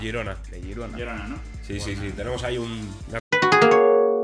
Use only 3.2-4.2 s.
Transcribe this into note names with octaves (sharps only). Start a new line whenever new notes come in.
B4
F#4
G#4
A#3
C#5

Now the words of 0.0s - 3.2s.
Girona. De Girona. Sí, sí, sí, tenemos ahí un- una